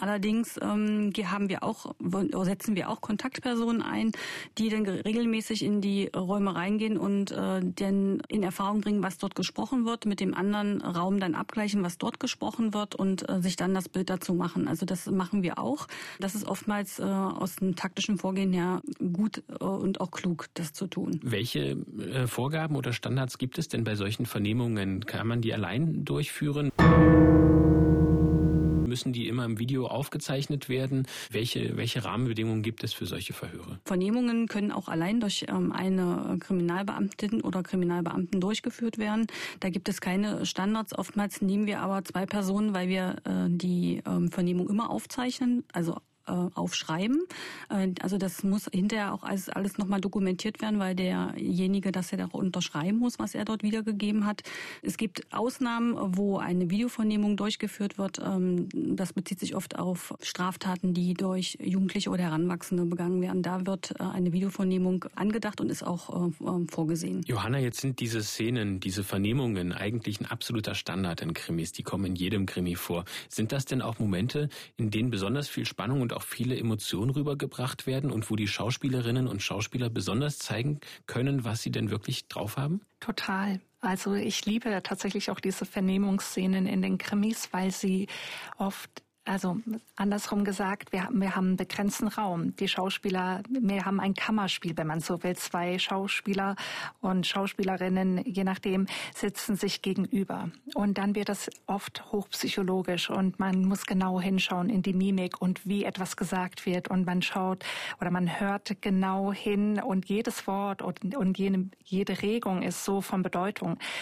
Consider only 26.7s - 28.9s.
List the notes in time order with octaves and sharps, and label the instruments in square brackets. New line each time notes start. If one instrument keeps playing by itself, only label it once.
[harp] F1 D#2 E3 A3 C#6 A6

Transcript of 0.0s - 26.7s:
Allerdings ähm, haben wir auch, setzen wir auch Kontaktpersonen ein, die dann regelmäßig in die Räume reingehen und dann in Erfahrung bringen, was dort gesprochen wird, mit dem anderen Raum dann abgleichen, was dort gesprochen wird und sich dann das Bild dazu machen. Also das machen wir auch. Das ist oftmals aus dem taktischen Vorgehen her gut und auch klug, das zu tun. Welche äh, Vorgaben oder Standards gibt es denn bei solchen Vernehmungen? Kann man die allein durchführen?